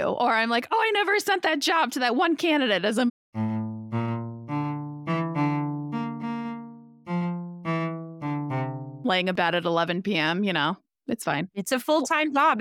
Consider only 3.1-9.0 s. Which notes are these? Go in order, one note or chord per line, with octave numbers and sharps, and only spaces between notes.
A2
A#2
D3
E3
D3
A#3
A#3
F3
E3
D3
C3